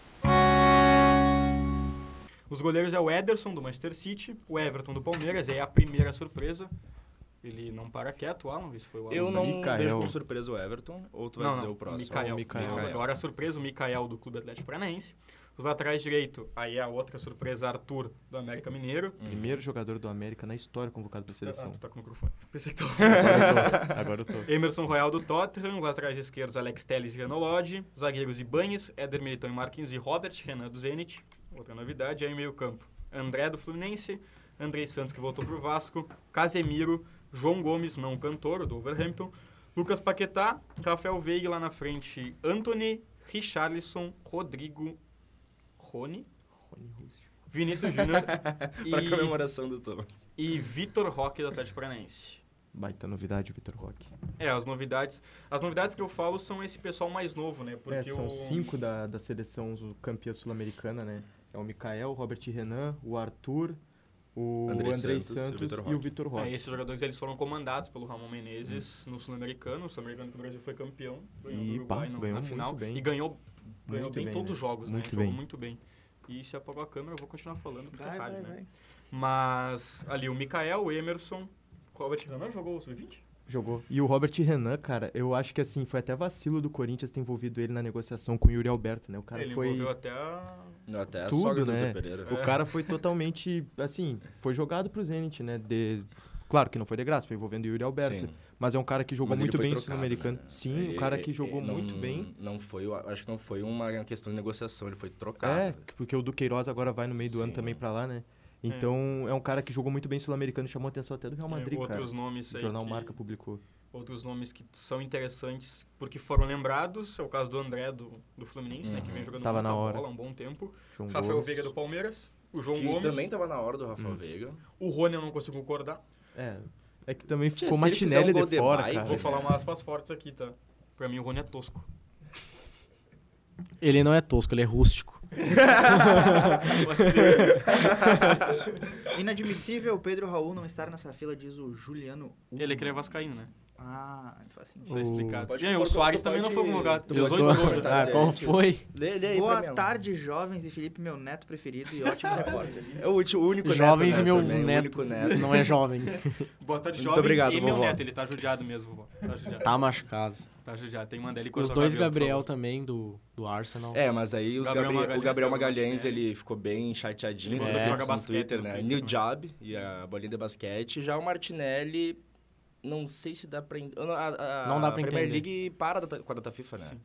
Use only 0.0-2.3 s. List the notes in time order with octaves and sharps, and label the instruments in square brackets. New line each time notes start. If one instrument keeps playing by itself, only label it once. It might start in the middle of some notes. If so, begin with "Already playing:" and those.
[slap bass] C#2 [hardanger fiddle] C#4 F#4